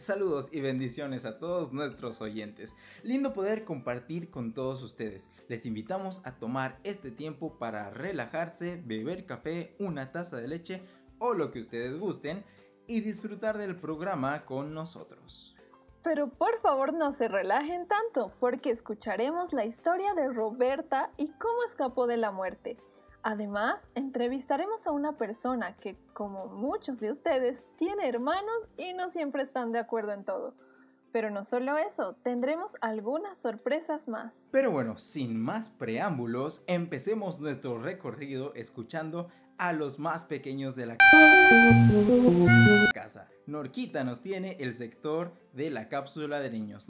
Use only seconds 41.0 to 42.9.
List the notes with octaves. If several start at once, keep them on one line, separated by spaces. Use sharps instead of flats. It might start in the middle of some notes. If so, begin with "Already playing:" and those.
Already playing: G5
D#4
F#4
A#3
A#2
G#3
B3
F3
A#2 F#5
G#3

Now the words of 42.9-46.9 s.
casa. Norquita nos tiene el sector de la cápsula de niños.